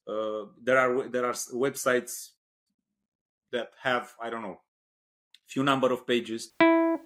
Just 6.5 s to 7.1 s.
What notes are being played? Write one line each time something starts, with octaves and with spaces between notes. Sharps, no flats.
E4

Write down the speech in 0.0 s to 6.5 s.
Uh, there are, there are websites that have, I don't know, few number of pages.